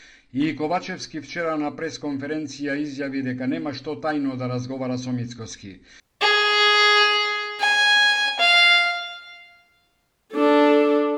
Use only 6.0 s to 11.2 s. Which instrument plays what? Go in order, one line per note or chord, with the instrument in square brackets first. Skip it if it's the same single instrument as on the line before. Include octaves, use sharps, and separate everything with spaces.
[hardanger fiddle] G#4
G#5
F5
[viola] D4 A4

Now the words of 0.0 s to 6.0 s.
И Ковачевски вчера на пресконференција изјави дека нема што тајно да разговара со Мицкоски.